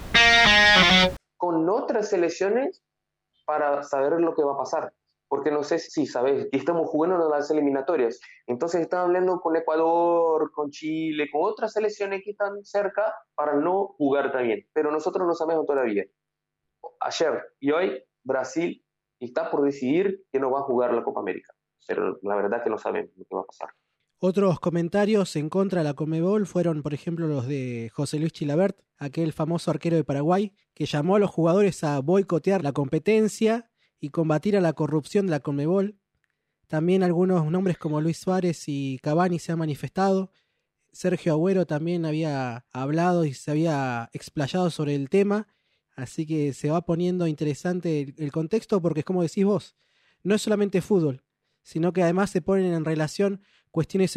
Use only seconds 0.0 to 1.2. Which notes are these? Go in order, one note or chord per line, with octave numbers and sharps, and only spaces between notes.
A#3
G#3
F#3
F3
F#3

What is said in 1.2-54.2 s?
con otras selecciones para saber lo que va a pasar. Porque no sé si sabes que estamos jugando en las eliminatorias. Entonces están hablando con Ecuador, con Chile, con otras selecciones que están cerca para no jugar también. Pero nosotros no sabemos todavía. Ayer y hoy Brasil está por decidir que no va a jugar la Copa América. Pero la verdad que no sabemos lo que va a pasar. Otros comentarios en contra de la Comebol fueron, por ejemplo, los de José Luis Chilabert, aquel famoso arquero de Paraguay, que llamó a los jugadores a boicotear la competencia y combatir a la corrupción de la Comebol. También algunos nombres como Luis Suárez y Cavani se han manifestado. Sergio Agüero también había hablado y se había explayado sobre el tema. Así que se va poniendo interesante el, contexto porque es como decís vos, no es solamente fútbol, sino que además se ponen en relación cuestiones